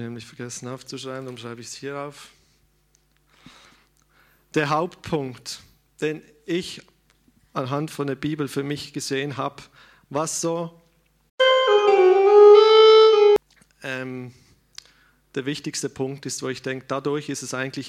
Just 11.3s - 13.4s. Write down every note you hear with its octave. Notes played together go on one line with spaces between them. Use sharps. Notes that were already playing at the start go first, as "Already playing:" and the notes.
C5
G#4
G#4
G4
F#4
G4
G#4
A4
G#4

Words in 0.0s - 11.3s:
nämlich vergessen aufzuschreiben, darum schreibe ich es hier auf. Der Hauptpunkt, den ich anhand von der Bibel für mich gesehen habe, was so